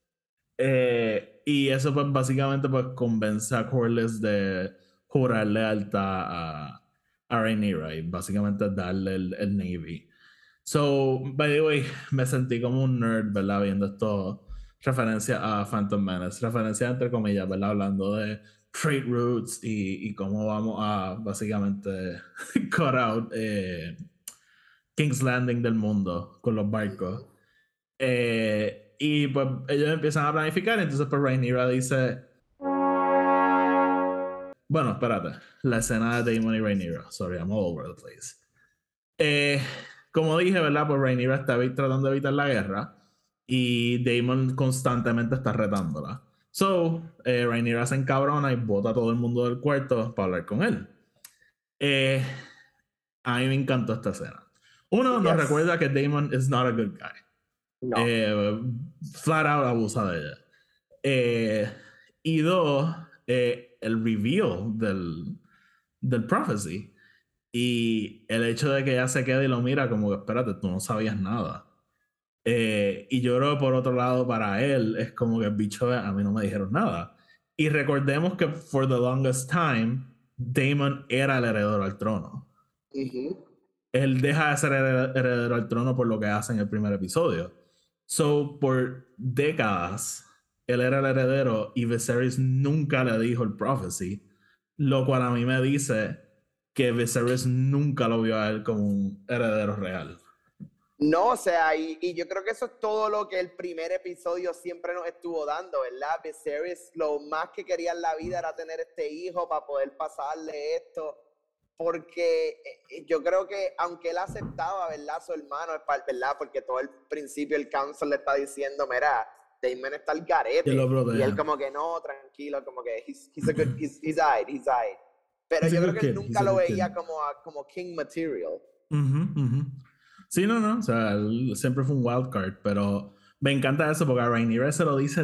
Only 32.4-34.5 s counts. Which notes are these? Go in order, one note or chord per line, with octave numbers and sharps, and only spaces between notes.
F#2 C#4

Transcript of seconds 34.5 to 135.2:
bueno, espérate, la escena de Daemon y Rhaenyra, sorry, I'm all over the place. Eh, como dije, ¿verdad? Pues Rhaenyra está tratando de evitar la guerra y Daemon constantemente está retándola. So, eh, Rhaenyra se encabrona y bota a todo el mundo del cuarto para hablar con él. Eh, a mí me encantó esta escena. Uno nos recuerda que Damon is not a good guy. Eh, flat out abusa de ella. Eh, y dos, el reveal del, del prophecy. Y el hecho de que ella se quede y lo mira como que, espérate, tú no sabías nada. Eh, y yo creo por otro lado para él es como que el bicho a mí no me dijeron nada. Y recordemos que for the longest time Damon era el heredero al trono. Él deja de ser heredero al trono por lo que hace en el primer episodio. So, por décadas, él era el heredero y Viserys nunca le dijo el prophecy, lo cual a mí me dice que Viserys nunca lo vio a él como un heredero real. No, o sea, y, yo creo que eso es todo lo que el primer episodio siempre nos estuvo dando, ¿verdad? Viserys lo más que quería en la vida era tener este hijo para poder pasarle esto, porque eh, yo creo que aunque él aceptaba, ¿verdad? Su hermano, ¿verdad? Porque todo el principio el council le está diciendo, mira, Damon está al garete. Y él como que no, tranquilo, como que he's, he's a good, he's, he's he's Pero yo creo que él nunca lo veía como, como king material. Sí, no, no, o sea, siempre fue un wild card, pero me encanta eso porque a Rhaenyra se lo dice